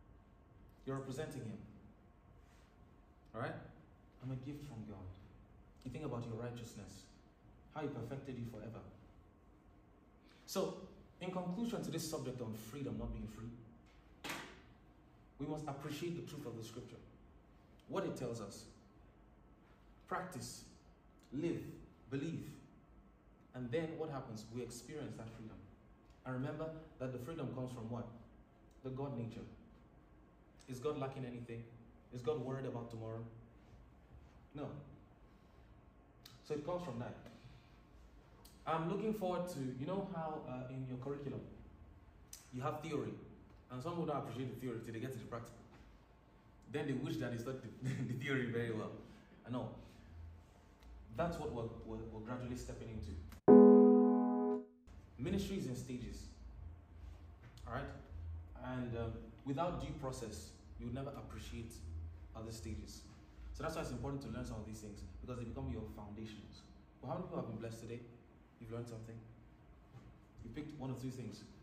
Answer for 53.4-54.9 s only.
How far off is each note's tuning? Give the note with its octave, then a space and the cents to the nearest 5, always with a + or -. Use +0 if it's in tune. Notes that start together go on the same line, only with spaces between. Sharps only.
G#3 +0 B3 +5